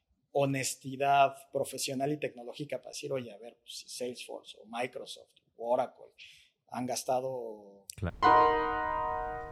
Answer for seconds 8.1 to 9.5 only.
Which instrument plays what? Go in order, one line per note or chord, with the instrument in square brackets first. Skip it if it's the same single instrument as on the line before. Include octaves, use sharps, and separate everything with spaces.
[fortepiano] D#4 A#4 F#5 B5 C6